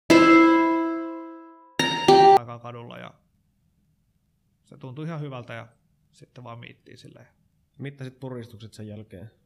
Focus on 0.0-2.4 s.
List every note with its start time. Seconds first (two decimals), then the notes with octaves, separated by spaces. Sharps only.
0.10 E4 C5
1.79 A#5
2.08 G4